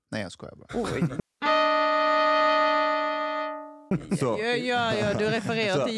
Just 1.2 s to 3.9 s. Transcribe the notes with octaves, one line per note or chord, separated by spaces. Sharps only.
D4 D#5